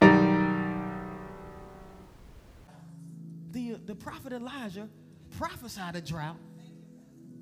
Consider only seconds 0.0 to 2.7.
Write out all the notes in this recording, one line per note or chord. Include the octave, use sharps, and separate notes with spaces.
B1 D#3 G3 D5 A#5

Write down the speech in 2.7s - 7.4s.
The, the prophet Elijah prophesied a drought,